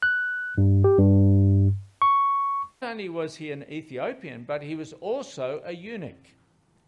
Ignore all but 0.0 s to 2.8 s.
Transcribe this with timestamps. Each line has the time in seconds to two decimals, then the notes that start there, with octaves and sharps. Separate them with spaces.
0.02 F#6
0.58 G2
0.84 G4
0.98 G2
2.02 C#6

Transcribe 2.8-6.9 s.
only was he an Ethiopian, but he was also a eunuch.